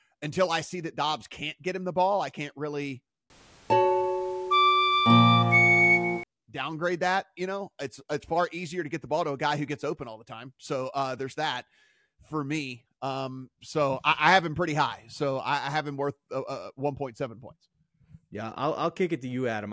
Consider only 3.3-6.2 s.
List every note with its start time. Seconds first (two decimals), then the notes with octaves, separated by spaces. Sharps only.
3.70 F#4 C#5 A5
4.51 D6
5.06 A#2 F3
5.52 C#7